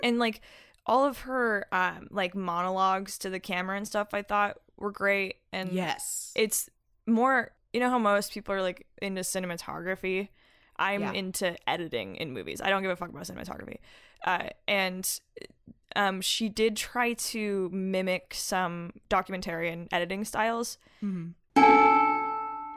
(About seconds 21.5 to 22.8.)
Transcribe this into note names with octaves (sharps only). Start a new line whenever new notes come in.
D4 A4 G#5